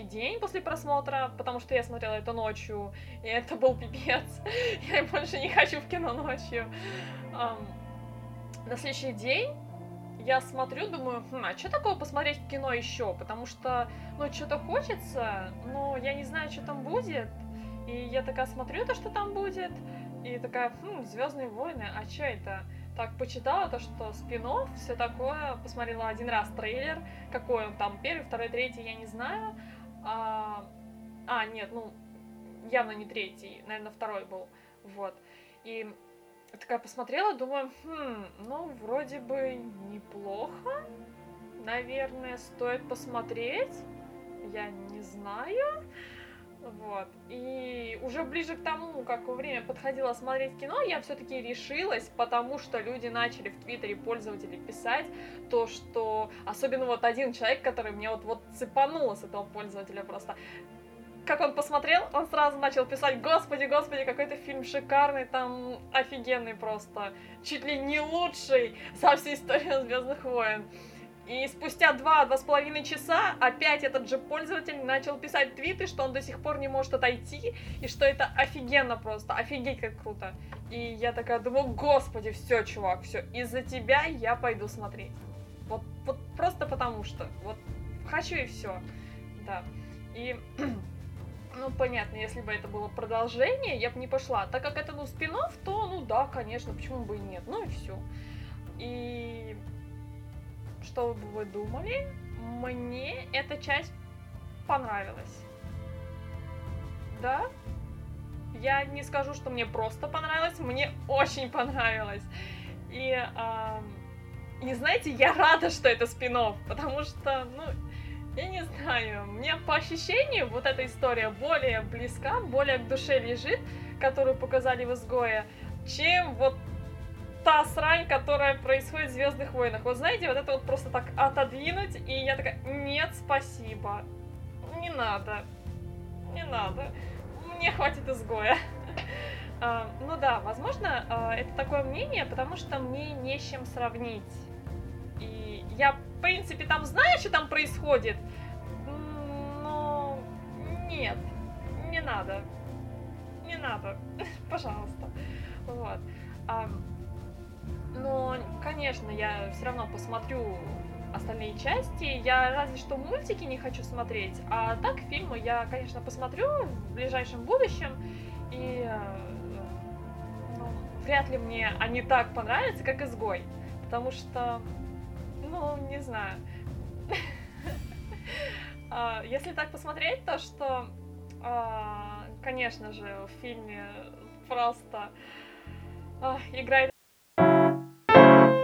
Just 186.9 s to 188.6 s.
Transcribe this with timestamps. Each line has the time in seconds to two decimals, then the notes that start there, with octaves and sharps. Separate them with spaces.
187.38 C#3 F#3 C#4 E4
188.09 A4
188.14 C#3 F#3 A3 C#4 E4 C5